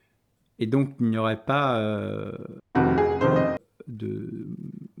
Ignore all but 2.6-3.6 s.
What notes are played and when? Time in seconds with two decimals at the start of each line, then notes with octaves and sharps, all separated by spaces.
2.75 F1 F2 C3 D#3 F#4
2.98 G#4
3.21 F1 F2 C3 D#3 C5
3.36 D#5